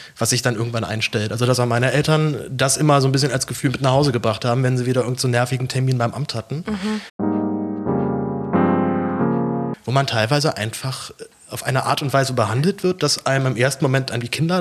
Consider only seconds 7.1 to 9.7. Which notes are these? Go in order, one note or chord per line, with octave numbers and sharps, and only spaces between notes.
G#2 G3 A#3 D#4
F2 C#3 G3 A#3
G2 F3 G#3 C4
C#3 F3 A#3